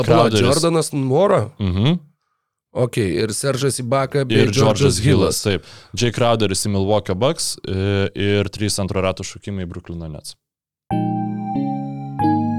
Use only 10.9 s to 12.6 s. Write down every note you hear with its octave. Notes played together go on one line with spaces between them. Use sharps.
A#2 F3 G#3 D#4 G5
C#3 G#3 C#4
G#2 D#3 A#3 D#4 G#5